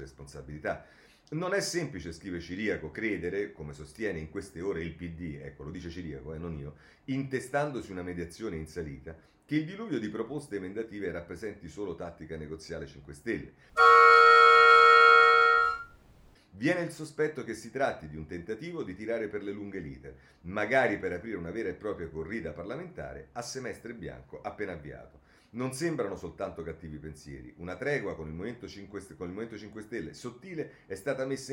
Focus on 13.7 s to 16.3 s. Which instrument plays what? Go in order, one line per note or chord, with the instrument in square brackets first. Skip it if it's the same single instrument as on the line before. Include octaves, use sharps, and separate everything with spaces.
[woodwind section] A#4 D#5 F#5 C#6 E6 F6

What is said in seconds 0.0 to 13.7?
responsabilità. Non è semplice, scrive Ciriaco, credere, come sostiene in queste ore il PD, ecco lo dice Ciriaco e eh, non io, intestandosi una mediazione in salita, che il diluvio di proposte emendative rappresenti solo tattica negoziale 5 Stelle.